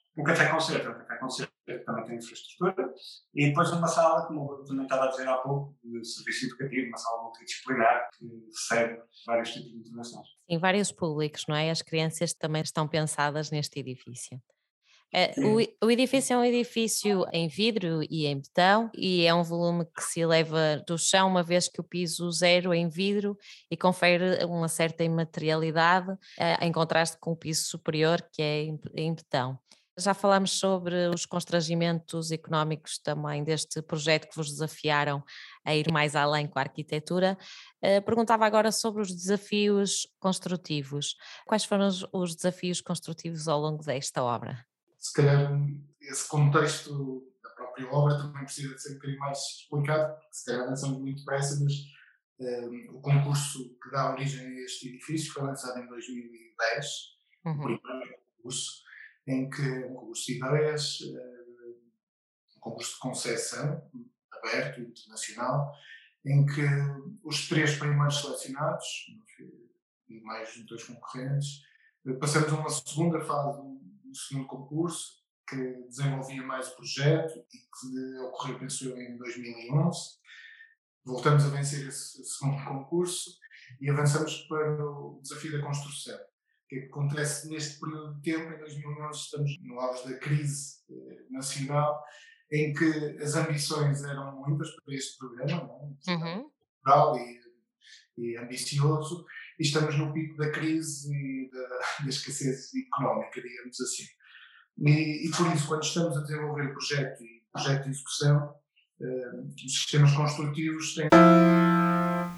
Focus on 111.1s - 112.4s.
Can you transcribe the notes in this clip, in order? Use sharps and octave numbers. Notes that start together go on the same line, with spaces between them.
F3 E4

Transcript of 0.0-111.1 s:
O Café Concerto, o Café Concerto também tem infraestrutura, e depois uma sala, como eu também estava a dizer há pouco, de serviço educativo, uma sala multidisciplinar que recebe vários tipos de intervenções. Sim, vários públicos, não é? As crianças também estão pensadas neste edifício. Eh, o, o, edifício é um edifício em vidro e em betão e é um volume que se eleva do chão, uma vez que o piso zero é em vidro e confere uma certa imaterialidade, eh, em contraste com o piso superior, que é em, em betão. Já falámos sobre os constrangimentos económicos também deste projeto que vos desafiaram a ir mais além com a arquitetura. Uh, perguntava agora sobre os desafios construtivos. Quais foram os, os desafios construtivos ao longo desta obra? se calhar esse contexto da própria obra também precisa de ser um bocadinho mais explicado, porque se calhar avançamos muito depressa, mas um, ehm, o concurso que dá origem a este edifício foi lançado em 2010, uhum. o primeiro concurso, em que um concurso de ideias, ehm, um concurso de concessão, aberto, internacional, em que os três primeiros selecionados, e mais dois concorrentes, passamos a uma segunda fase, no segundo concurso, que desenvolvia mais o projeto e que ocorreu, penso eu, em 2011. Voltamos a vencer esse segundo concurso e avançamos para o desafio da construção. O que, que acontece neste período de tempo, em 2011, estamos no auge da crise eh, nacional, em que as ambições eram muitas para este programa, não é? Uhum. e, e ambicioso, e estamos no pico da crise e da, da escassez económica, digamos assim. E, e, por isso, quando estamos a desenvolver o projeto e projeto de execução, eh, os sistemas construtivos têm